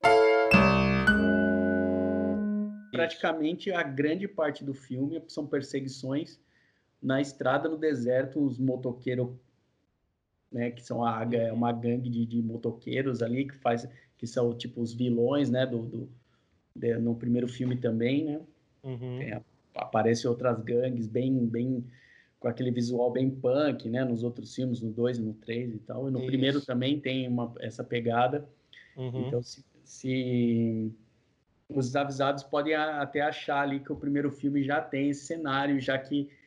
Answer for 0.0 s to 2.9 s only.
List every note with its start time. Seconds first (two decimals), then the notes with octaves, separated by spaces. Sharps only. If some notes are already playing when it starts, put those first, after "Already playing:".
0.04 E4 A4 C#5 F5
0.51 C2 E7
1.07 F#2 G#3 F#6